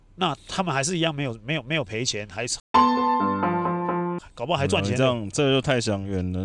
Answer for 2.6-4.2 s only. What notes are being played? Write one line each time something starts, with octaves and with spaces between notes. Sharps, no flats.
B3 A5 C6
B3
G2
F3
F3
F3